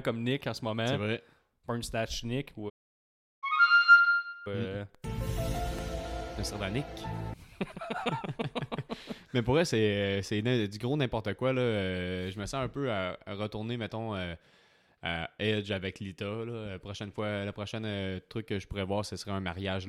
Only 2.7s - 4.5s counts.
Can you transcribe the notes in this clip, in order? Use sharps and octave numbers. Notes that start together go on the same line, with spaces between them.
C#6
D#6
F6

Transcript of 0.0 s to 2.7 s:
comme Nick en ce moment. C'est vrai. Pas une moustache Nick ou.